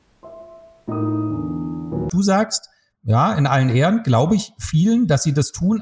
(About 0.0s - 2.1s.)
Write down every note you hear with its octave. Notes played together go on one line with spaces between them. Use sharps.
E5 C6
A2 D#4 A#4 D#5 D#6
E2 D3
D#2 A#2 E3 F#3 B4 C#5